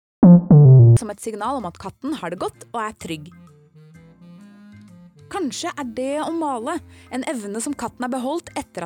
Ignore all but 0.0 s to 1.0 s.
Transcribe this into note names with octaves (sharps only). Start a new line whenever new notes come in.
F3
D3
C3
A#2